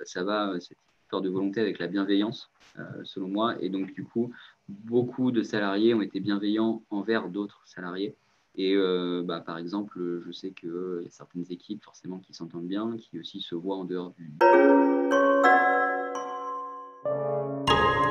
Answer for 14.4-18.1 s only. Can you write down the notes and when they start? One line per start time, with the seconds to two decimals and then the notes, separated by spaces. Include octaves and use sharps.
14.41 F4 B4 C#5 A#5 B5
14.53 C#4 F4 G#4
15.11 C#5 C6 C#6
15.44 F#4 B4 D5 D#5 F#5 E6
16.15 C6
17.05 C#3 A3 D5
17.68 C#3 F3 D4 G#4 A#5 C6 G#6 A#6